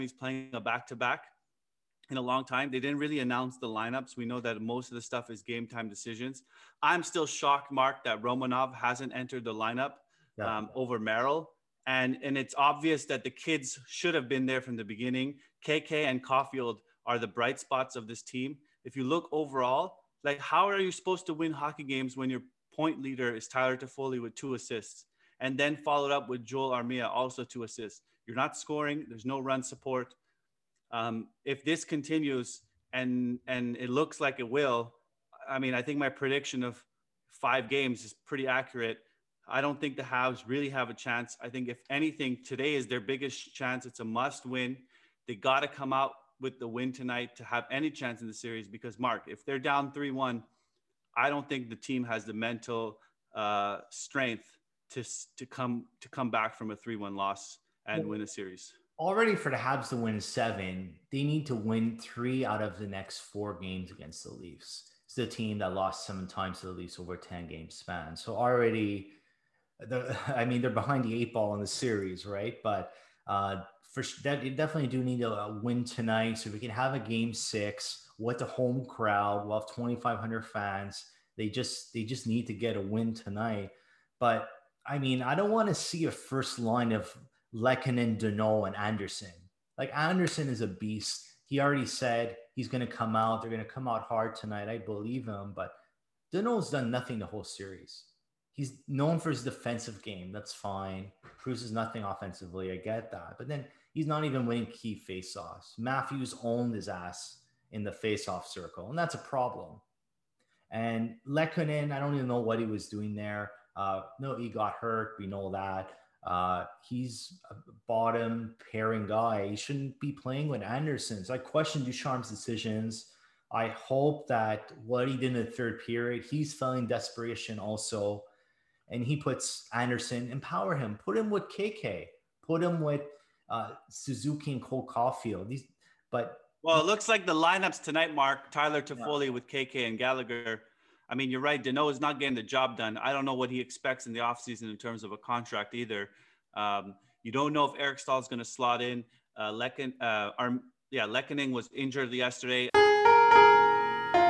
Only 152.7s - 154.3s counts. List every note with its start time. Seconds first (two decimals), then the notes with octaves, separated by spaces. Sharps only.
152.74 G#4
153.05 A#4
153.31 A#4
153.36 G#4
154.14 F4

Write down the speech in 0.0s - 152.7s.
he's playing a back to back in a long time. They didn't really announce the lineups. We know that most of the stuff is game time decisions. I'm still shocked, Mark, that Romanov hasn't entered the lineup yeah. um, over Merrill. And, and it's obvious that the kids should have been there from the beginning. KK and Caufield are the bright spots of this team. If you look overall, like how are you supposed to win hockey games when your point leader is Tyler Toffoli with two assists? and then followed up with Joel Armia also to assist. You're not scoring. There's no run support. Um, if this continues and and it looks like it will, I mean, I think my prediction of five games is pretty accurate. I don't think the Habs really have a chance. I think if anything, today is their biggest chance. It's a must win. They got to come out with the win tonight to have any chance in the series because Mark, if they're down 3-1, I don't think the team has the mental uh, strength to to come to come back from a three one loss and win a series. Already for the Habs to win seven, they need to win three out of the next four games against the Leafs. It's the team that lost seven times to the Leafs over ten game span. So already, the I mean they're behind the eight ball in the series, right? But uh, for that, you definitely do need to win tonight. So we can have a game six with the home crowd. We'll have 2,500 fans. They just they just need to get a win tonight. But I mean, I don't want to see a first line of Lehkonen, Danault, and Anderson. Like Anderson is a beast. He already said he's going to come out. They're going to come out hard tonight. I believe him. But Danault's done nothing the whole series. He's known for his defensive game. That's fine. Proves nothing offensively. I get that. But then he's not even winning key faceoffs. Matthews owned his ass in the faceoff circle, and that's a problem. And Lehkonen, I don't even know what he was doing there. Uh, no, he got hurt. We know that. Uh, he's a bottom pairing guy. He shouldn't be playing with Anderson. So I question Ducharme's decisions. I hope that what he did in the third period, he's feeling desperation also. And he puts Anderson, empower him, put him with KK, put him with uh, Suzuki and Cole Caufield. These, but well, it looks like the lineups tonight, Mark Tyler Toffoli yeah. with KK and Gallagher I mean, you're right. Danault is not getting the job done. I don't know what he expects in the offseason in terms of a contract either. Um, you don't know if Eric Staal is going to slot in. Uh, Lecken, uh, Arm, yeah, Lehkonen was injured yesterday.